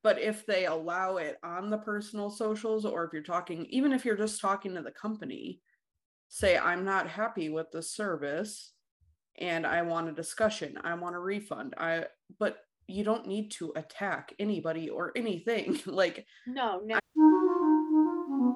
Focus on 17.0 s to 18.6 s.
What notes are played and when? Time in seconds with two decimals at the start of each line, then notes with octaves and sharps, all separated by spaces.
17.16 D#4
17.31 F#4
17.45 F4
17.60 D#4
17.89 D#4
18.04 F4
18.27 C#4
18.38 B3